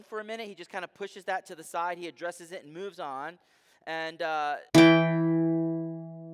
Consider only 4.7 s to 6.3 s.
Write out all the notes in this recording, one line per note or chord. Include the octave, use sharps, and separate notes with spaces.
E3 G5